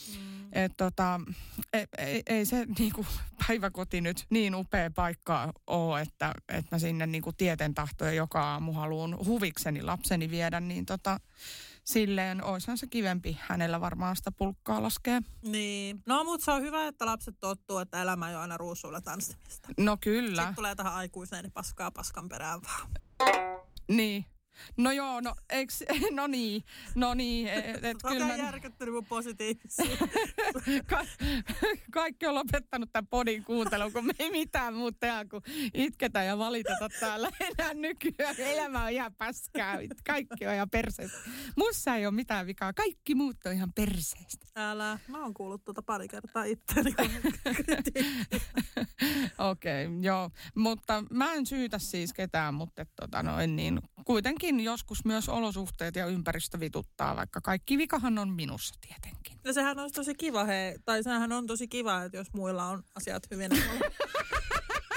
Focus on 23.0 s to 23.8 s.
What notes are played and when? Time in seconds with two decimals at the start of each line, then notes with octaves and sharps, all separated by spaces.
23.20 C4
23.27 G3
23.33 F#3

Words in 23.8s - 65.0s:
Niin. No joo, no eiks, no niin, no niin. Et, et Okei, kyllä mä, järkyttynyt mun positiivisia. ka, kaikki on lopettanut tämän podin kuuntelun, kun me ei mitään muuta tehdä kuin itketä ja valiteta täällä enää nykyään. Elämä on ihan paskaa, kaikki on ihan perseestä. Mussa ei ole mitään vikaa, kaikki muut on ihan perseestä. Älä, mä oon kuullut tuota pari kertaa itseäni. Okei, okay, joo. Mutta mä en syytä siis ketään, mutta et, tota, noin, niin, kuitenkin joskus myös olosuhteet ja ympäristö vituttaa, vaikka kaikki vikahan on minussa tietenkin. Ja sehän olisi tosi kiva, hei, tai sehän on tosi kiva, että jos muilla on asiat hyvin.